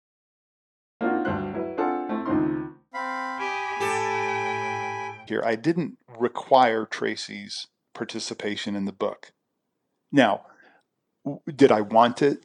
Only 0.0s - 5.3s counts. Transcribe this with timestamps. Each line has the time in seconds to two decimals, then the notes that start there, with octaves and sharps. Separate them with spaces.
1.01 A#3 C4 D4 D#4 F4 F#4
1.25 D2 G2 F#3 C5 F#6
1.53 F#3 E4 B4
1.77 C4 D4 F4 G#4 A4 F#5
2.09 A3 C4 E4
2.26 C#2 D#3 A3 C4 D#4 C6
2.94 C4 F5 B5
3.39 G4 D#5 G#5 B5
3.80 A2 G4 A4 G5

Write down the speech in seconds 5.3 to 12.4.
here, I didn't require Tracy's participation in the book. Now, did I want it?